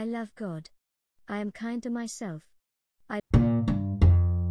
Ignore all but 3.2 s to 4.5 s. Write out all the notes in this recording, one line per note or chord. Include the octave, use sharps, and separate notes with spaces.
A#2
G2
F2